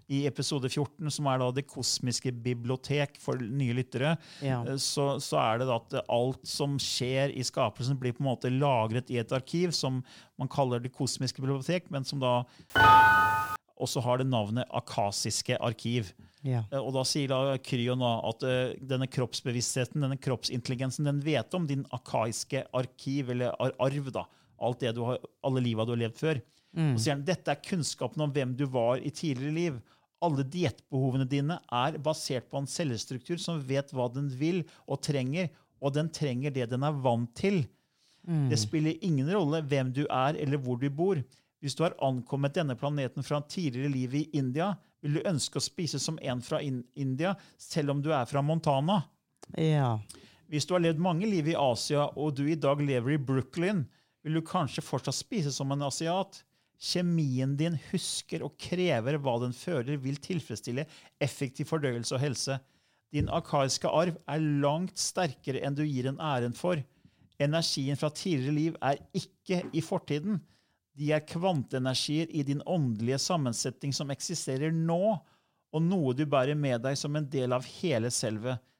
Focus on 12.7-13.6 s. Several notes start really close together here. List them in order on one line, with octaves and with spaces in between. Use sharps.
F#6 A5 D#6